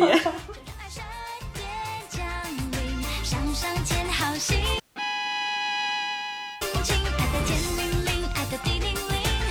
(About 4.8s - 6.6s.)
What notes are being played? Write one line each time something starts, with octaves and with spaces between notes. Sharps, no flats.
G#5 B5